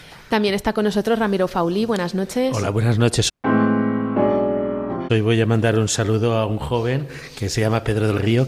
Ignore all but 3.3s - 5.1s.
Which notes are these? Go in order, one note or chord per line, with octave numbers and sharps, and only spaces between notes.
A2 E3 G#3 C4
B1 B2 G#3 D4 G#4
C3 F3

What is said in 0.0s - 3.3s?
También está con nosotros Ramiro Fauli. Buenas noches. Hola, buenas noches.